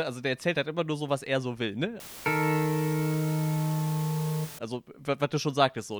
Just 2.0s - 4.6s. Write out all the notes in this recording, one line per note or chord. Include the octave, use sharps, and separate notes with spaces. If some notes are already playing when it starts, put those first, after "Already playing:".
D#3 A4 A#4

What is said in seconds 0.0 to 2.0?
Also der erzählt halt immer nur so, was er so will, ne?